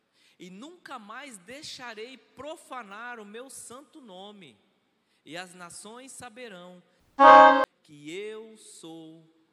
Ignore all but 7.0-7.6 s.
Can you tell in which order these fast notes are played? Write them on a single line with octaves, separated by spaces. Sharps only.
C#4 D#4 C5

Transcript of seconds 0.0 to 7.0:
e nunca mais deixarei profanar o meu santo nome, e as nações saberão